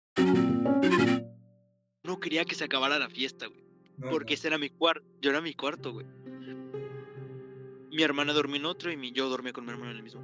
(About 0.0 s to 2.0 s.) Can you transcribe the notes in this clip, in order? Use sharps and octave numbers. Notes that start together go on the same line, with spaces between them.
F#3 C4
C#4
A#2 C4
A#2
C#4
F#3 D#4
F4
A#2 C#4
C4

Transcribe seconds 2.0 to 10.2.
no quería que se acabara la fiesta, güey. No, Porque no. ese era mi cuarto. Yo era mi cuarto, güey. Mi hermana dormía en otro y mi, yo dormía con mi hermano en el mismo